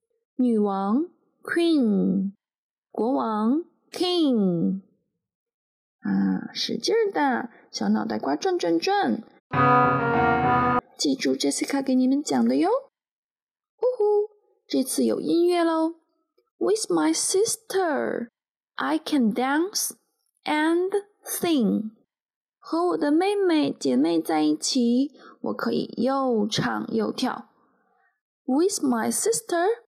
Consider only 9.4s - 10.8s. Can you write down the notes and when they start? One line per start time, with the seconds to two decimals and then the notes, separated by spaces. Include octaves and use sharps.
9.53 C#3 B3
9.83 F1
9.98 A#3
10.14 E2
10.43 F1 B3